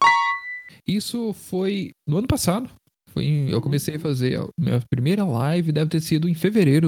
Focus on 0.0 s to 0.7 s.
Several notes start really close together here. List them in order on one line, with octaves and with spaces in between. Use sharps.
C#6 A#5 B6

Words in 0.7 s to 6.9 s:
isso foi no ano passado. Foi em, eu comecei a fazer a minha primeira live, deve ter sido em fevereiro